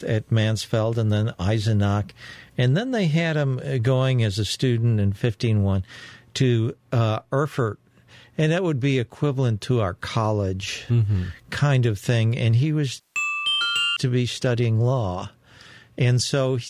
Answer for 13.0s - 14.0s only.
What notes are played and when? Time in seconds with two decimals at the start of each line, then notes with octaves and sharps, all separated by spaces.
13.16 D6 E7
13.46 G7
13.61 F6
13.76 F7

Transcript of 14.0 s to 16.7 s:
to be studying law. And so